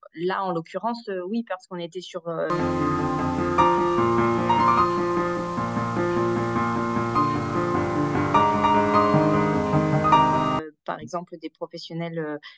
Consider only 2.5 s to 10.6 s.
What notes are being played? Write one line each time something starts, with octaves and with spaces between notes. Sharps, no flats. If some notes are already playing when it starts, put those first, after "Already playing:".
Already playing: D#3 F3 C6 D#6
F2
D3
F2
F2
F3
F3 A#5 D6
F3
A#2
A#2
F3
A#5
F3 C6
D6
F3 C6 D#6
F3
F3
F3
A#2
A#2
F3
A#2
A#2
A#2
A#2
A#2
D3 C6 D#6
G2
F3
G2
D3
G2
G#2 A#5 D6
G#2
A#5 D6
G#2
G#2 C6 D#6
D#3
G#2
F2
D#3
D#3
D#6
C3 A#5 D6
C3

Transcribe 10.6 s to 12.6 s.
par exemple, des professionnels